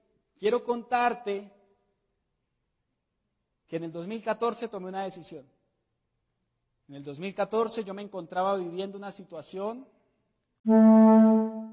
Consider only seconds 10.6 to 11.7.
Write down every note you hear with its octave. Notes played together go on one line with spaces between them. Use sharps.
A3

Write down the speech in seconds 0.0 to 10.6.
Quiero contarte que en el 2014 tomé una decisión. En el 2014 yo me encontraba viviendo una situación.